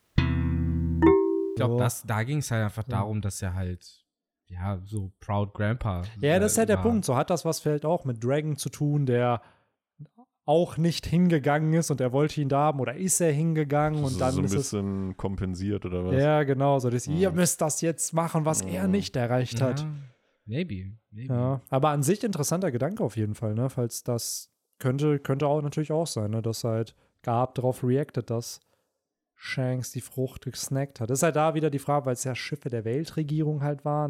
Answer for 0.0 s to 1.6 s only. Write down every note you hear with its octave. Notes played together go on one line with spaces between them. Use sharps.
E2 C3 E3
E4 G4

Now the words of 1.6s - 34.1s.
glaube, das da ging es halt einfach Ja. darum, dass er halt, ja, so Proud Grandpa. Ja, das ist halt der war. Punkt. So hat das was vielleicht auch mit Dragon zu tun, der auch nicht hingegangen ist und er wollte ihn da haben oder ist er hingegangen und so, dann so ein ist es. bisschen kompensiert oder was? Ja, genau. So, das, Mhm. ihr müsst das jetzt machen, was er Mhm. nicht erreicht hat. Ja, maybe, maybe. Ja, aber an sich interessanter Gedanke auf jeden Fall, ne? Falls das könnte, könnte auch natürlich auch sein, ne? Dass halt Gab darauf reacted, dass Shanks die Frucht gesnackt hat. Das ist halt da wieder die Frage, weil es ja Schiffe der Weltregierung halt waren.